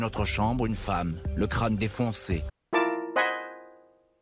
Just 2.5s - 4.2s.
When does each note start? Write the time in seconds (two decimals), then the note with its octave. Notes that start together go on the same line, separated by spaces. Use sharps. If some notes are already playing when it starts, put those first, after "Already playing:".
2.73 E4 F4 A#4 A5 D6
3.16 C5 D#5 F#5 G#5 B5